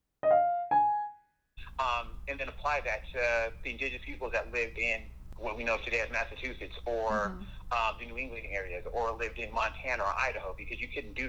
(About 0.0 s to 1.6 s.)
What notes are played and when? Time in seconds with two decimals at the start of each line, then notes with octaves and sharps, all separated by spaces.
0.23 D#5
0.31 F5
0.71 G#5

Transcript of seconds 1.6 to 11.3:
um, and then apply that to the indigenous peoples that lived in what we know today as Massachusetts or um, the New England areas, or lived in Montana or Idaho, because you couldn't do